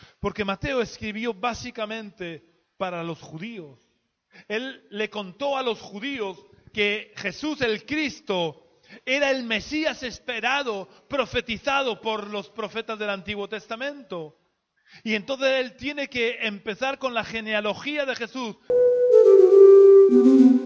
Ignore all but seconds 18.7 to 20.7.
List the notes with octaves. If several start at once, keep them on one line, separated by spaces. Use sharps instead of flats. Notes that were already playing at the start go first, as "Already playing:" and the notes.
Already playing: B4
A4
G4
F#4
G4
B3
C4
B3